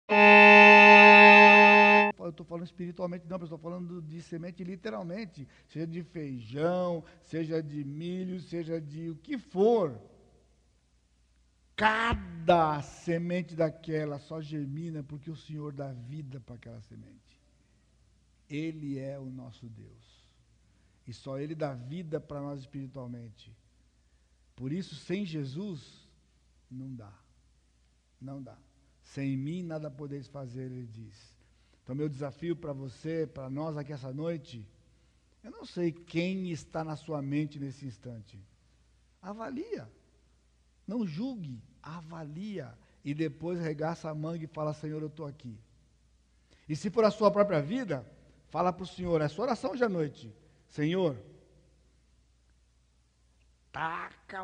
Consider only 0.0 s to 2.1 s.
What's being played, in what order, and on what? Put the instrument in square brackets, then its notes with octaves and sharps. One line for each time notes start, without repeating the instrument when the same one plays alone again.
[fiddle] G#3 A5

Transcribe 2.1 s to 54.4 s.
falando, falando espiritualmente, não, eu estou falando de semente literalmente. Seja de feijão, seja de milho, seja de o que for. Cada semente daquela só germina porque o Senhor dá vida para aquela semente. Ele é o nosso Deus. E só Ele dá vida para nós espiritualmente. Por isso, sem Jesus, não dá. Não dá. Sem mim nada podeis fazer, ele diz. Então, meu desafio para você, para nós aqui essa noite, eu não sei quem está na sua mente nesse instante. Avalia. Não julgue, avalia. E depois regaça a manga e fala: Senhor, eu estou aqui. E se for a sua própria vida, Fala para o Senhor, é sua oração hoje à noite. Senhor, taca